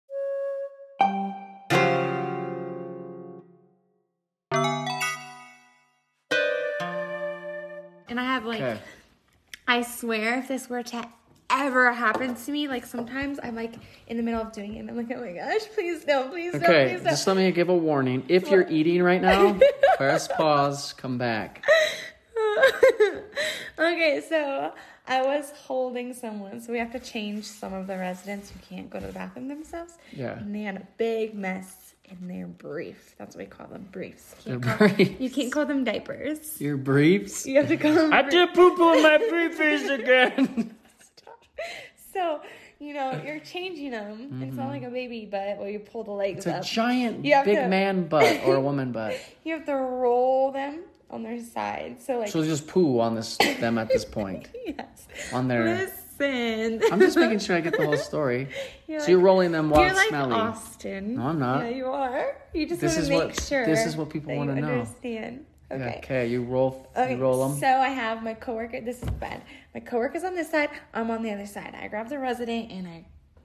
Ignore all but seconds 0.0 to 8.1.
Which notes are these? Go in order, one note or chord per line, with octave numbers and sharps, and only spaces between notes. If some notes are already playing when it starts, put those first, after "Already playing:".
C#5
G3 G5
C#3 F3 F#3 F4 G4 C5
D3 B3 E6
G#5
F#5 B5
D#6 F#6 B6 C#7 E7 F7
B4 C5 D5 D#5
F3